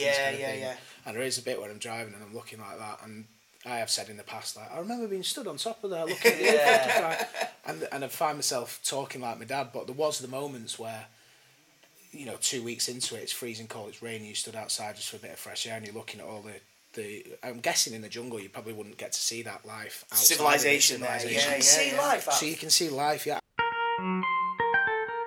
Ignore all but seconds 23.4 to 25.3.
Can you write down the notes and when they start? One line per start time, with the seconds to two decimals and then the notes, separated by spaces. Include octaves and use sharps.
23.59 A#4
23.72 A#4
23.98 F#3
24.23 C6
24.60 A#4
24.74 G5
24.87 A4
25.08 A#4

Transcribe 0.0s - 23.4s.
Yeah, kind of yeah, thing. yeah. And there is a bit where I'm driving and I'm looking like that, and I have said in the past, like, I remember being stood on top of there looking at the Yeah. And, and I find myself talking like my dad, but there was the moments where you know, two weeks into it, it's freezing cold, it's raining, you stood outside just for a bit of fresh air and you're looking at all the, the I'm guessing in the jungle you probably wouldn't get to see that life outside of the Civilization there, civilization. yeah, See yeah. life. So you can see life, yeah.